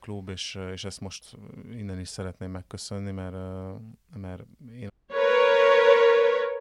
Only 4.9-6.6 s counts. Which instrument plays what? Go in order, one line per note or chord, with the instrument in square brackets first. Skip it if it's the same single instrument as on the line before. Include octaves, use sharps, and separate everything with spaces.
[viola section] A#4 B4 C#5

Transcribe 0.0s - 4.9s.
klub, és, és ezt most innen is szeretném megköszönni, mert, mert én